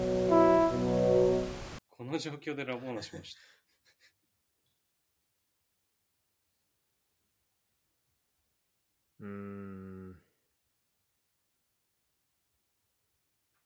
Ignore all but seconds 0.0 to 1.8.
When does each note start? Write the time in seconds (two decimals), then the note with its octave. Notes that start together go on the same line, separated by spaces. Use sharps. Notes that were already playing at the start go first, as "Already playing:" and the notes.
Already playing: B2 F#3
0.30 E4
0.72 B2 F#3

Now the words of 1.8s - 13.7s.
この状況でラボーナしました。うーん。